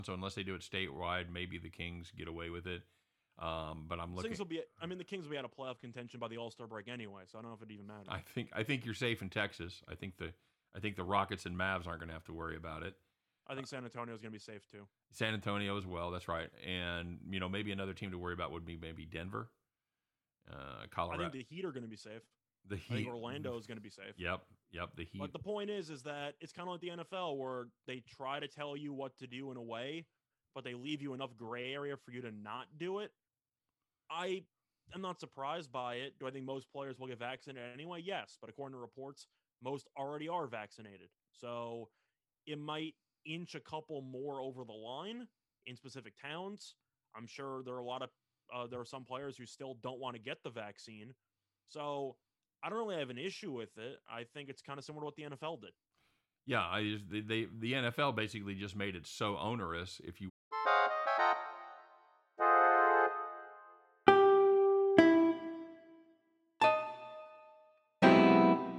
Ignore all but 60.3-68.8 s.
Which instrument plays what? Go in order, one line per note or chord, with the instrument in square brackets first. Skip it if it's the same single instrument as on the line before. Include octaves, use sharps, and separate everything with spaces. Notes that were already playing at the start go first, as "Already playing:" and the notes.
[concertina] A4 C6
G#4 C5 C#5 D#5 F5 F#5
D#5
C#5 E5 G5 G#5
F4 A4 D#5 F#5 G5 A#5
[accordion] F4 G#4 A4 C5 D#5 F#5
[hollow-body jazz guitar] G4
E4
D#5 A5
F#3 G#3 B3 C4 E4 G4